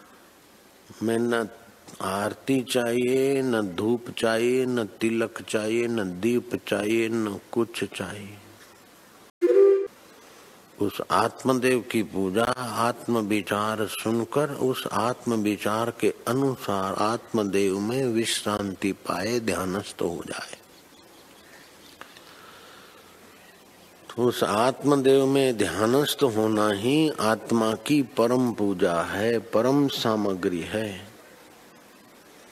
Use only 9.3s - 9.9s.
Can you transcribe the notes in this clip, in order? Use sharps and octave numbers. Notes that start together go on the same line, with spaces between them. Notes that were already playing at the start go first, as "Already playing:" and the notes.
F4
B4
G4